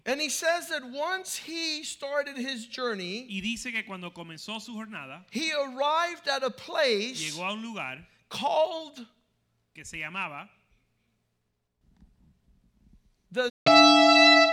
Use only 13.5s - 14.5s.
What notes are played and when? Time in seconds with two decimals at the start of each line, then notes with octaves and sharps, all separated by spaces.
13.67 D4 E5 F5 G#5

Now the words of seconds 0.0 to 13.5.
And he says that once he started his journey, Y dice que cuando comenzó su jornada, he arrived at a place llegó a un lugar called que se llamaba the